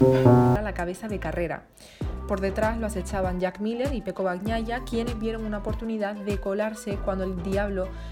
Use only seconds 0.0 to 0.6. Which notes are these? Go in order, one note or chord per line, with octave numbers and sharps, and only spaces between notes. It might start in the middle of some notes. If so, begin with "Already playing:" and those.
C3
B2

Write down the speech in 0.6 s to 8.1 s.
a la cabeza de carrera. Por detrás lo acechaban Jack Miller y Pecco Bagnaia, quienes vieron una oportunidad de colarse cuando el Diablo